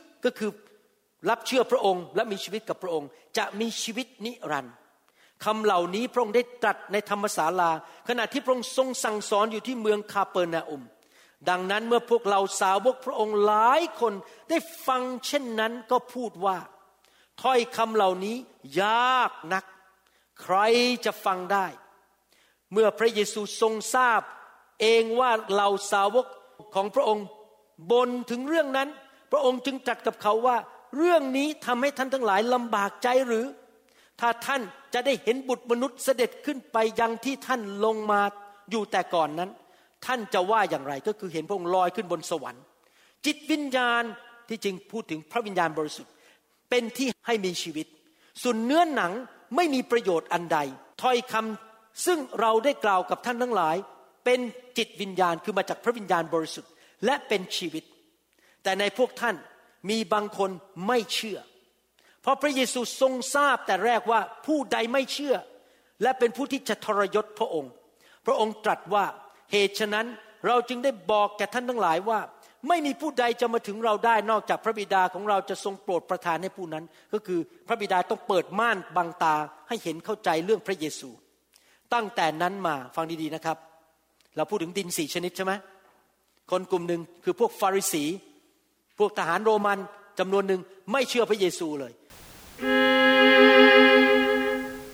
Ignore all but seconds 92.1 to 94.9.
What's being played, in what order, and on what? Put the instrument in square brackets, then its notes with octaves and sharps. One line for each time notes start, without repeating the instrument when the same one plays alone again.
[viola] C4 G#4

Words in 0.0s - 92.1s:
ก็คือรับเชื่อพระองค์และมีชีวิตกับพระองค์ จะมีชีวิตนิรันดร์คำเหล่านี้พระองค์ได้ตรัสในธรรมศาลาขณะที่พระองค์ทรงสั่งสอนอยู่ที่เมืองคาเปอร์นาอุมดังนั้นเมื่อพวกเราสาวกพระองค์หลายคนได้ฟังเช่นนั้นก็พูดว่าถ้อยคำเหล่านี้ยากนักใครจะฟังได้เมื่อพระเยซูทรงทราบเองว่าเราสาวกของพระองค์บนถึงเรื่องนั้นพระองค์จึงตรัสกับเขาว่าเรื่องนี้ทำให้ท่านทั้งหลายลำบากใจหรือถ้าท่านจะได้เห็นบุตรมนุษย์เสด็จขึ้นไปยังที่ท่านลงมาอยู่แต่ก่อนนั้นท่านจะว่าอย่างไรก็คือเห็นพระองค์ลอยขึ้นบนสวรรค์จิตวิญญาณที่จริงพูดถึงพระวิญญาณบริสุทธิ์เป็นที่ให้มีชีวิตส่วนเนื้อหนังไม่มีประโยชน์อันใดถ้อยคำซึ่งเราได้กล่าวกับท่านทั้งหลายเป็นจิตวิญญาณคือมาจากพระวิญญาณบริสุทธิ์และเป็นชีวิตแต่ในพวกท่านมีบางคนไม่เชื่อเพราะพระเยซูทรงทราบแต่แรกว่าผู้ใดไม่เชื่อและเป็นผู้ที่จะทรยศพระองค์พระองค์ตรัสว่าเหตุฉะนั้นเราจึงได้บอกแก่ท่านทั้งหลายว่าไม่มีผู้ใดจะมาถึงเราได้นอกจากพระบิดาของเราจะทรงโปรดประทานให้ผู้นั้น ก็คือพระบิดาต้องเปิดม่านบังตาให้เห็นเข้าใจเรื่องพระเยซูตั้งแต่นั้นมาฟังดีๆนะครับเราพูดถึงดินสี่ชนิดใช่ไหมคนกลุ่มหนึ่งคือพวกฟาริสีพวกทหารโรมันจำนวนหนึ่งไม่เชื่อพระเยซูเลย